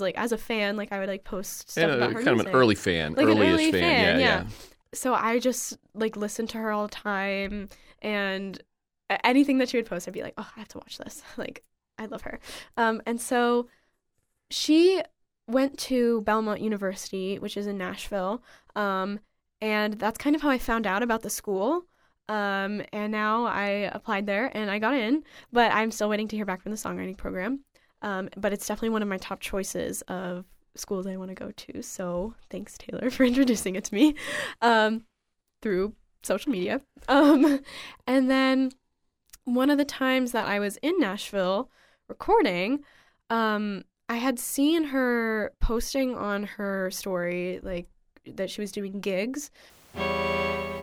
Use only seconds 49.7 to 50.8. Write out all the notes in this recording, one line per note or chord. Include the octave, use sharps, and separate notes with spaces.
E2 G3 C#5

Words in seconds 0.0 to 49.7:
like as a fan, like I would like post stuff uh, about her kind of an early fan, like an early-ish fan. fan, yeah, yeah. So I just like listened to her all the time and anything that she would post I'd be like, "Oh, I have to watch this." Like I love her. Um and so she went to Belmont University, which is in Nashville. Um and that's kind of how I found out about the school. Um and now I applied there and I got in, but I'm still waiting to hear back from the songwriting program. Um but it's definitely one of my top choices of schools I want to go to. So thanks, Taylor, for introducing it to me um, through social media. Um, and then one of the times that I was in Nashville recording, um, I had seen her posting on her story like that she was doing gigs,